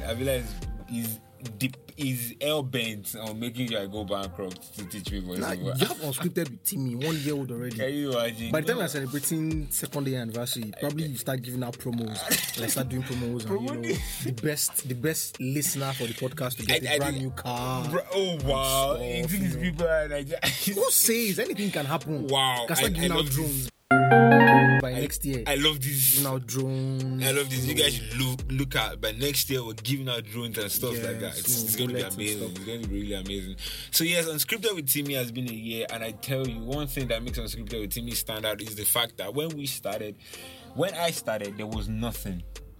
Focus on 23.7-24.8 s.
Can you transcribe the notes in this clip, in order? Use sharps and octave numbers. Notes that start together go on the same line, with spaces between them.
C3 F5
A#3 G5
C#4 G#5
A#5
C3 G#5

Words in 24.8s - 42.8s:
by I- next year. I love this. giving out drones. I love this. You guys should look look at by next year we're giving out drones and stuff like that. It's, it's going to be amazing. Stuff. It's going to be really amazing. So yes, unscripted with Timmy has been a year, and I tell you one thing that makes unscripted with Timmy stand out is the fact that when we started, when I started, there was nothing.